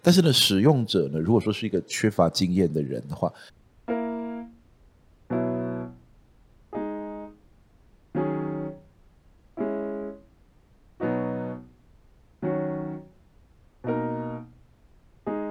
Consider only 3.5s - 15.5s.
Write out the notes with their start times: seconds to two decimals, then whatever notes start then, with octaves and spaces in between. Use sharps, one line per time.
3.88 A#3 E4 A#4
5.30 B2 F#3 B3 E4
6.73 G#3 D#4 G#4
8.15 D#3 F#3 C#4 G#4
9.57 G#3 C#4 E4
11.00 B2 F#3 B3 D#4 F#4
12.42 D#3 F#3 C#4 F#4
13.84 B2 A#3 D#4 A#4
15.26 G#3 D#4 G#4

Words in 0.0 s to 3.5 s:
但是呢，使用者呢，如果说是一个缺乏经验的人的话，